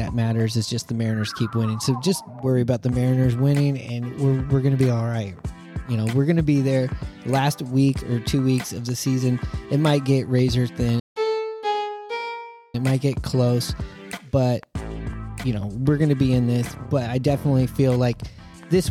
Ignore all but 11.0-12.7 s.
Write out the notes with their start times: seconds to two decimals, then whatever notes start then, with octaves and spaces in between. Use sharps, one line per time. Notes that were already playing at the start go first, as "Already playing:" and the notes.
11.17 A4
11.64 G#4
12.10 A#4